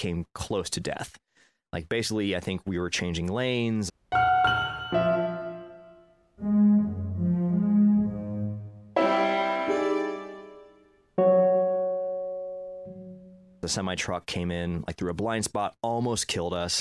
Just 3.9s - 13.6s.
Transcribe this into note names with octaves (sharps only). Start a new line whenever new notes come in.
F#5 F6
F6 F#7
F3 E5
G#3
F#2
F3
G#3
G#2
G3 C4 E4
D#4 G4 G#4 D5
F#3 F#4 C#5